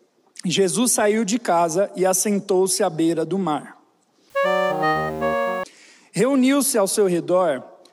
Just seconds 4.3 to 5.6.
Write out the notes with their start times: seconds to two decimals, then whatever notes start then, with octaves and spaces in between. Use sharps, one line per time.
4.35 C#5
4.44 F#3 D5
4.69 D#3
4.82 D#5
4.95 D#2
5.20 A#3 C#5
5.46 F#3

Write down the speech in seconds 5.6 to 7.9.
Reuniu-se ao seu redor